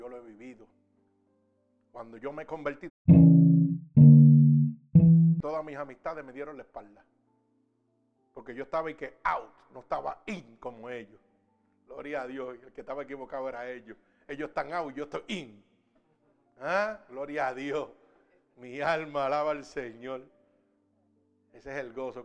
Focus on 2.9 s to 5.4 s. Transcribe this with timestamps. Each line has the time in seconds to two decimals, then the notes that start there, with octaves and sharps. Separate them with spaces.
3.08 C#3 E3 C#4
3.97 D3 A#3
4.95 E3